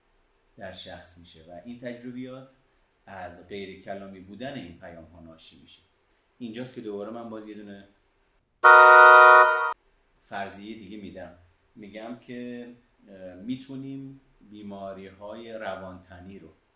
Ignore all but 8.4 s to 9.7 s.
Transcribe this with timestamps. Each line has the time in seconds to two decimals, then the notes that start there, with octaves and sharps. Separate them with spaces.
8.64 F#4 A#4 B4 D#5